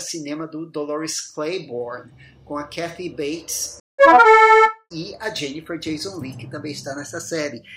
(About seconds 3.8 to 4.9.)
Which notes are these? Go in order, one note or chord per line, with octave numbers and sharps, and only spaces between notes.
C#5
E4
B3
A#4
A4